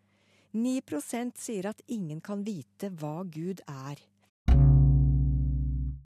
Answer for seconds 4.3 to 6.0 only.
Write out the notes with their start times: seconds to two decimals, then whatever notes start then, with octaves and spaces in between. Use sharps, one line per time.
4.48 B1 C#3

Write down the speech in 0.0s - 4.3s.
9% sier at ingen kan vite hva Gud er.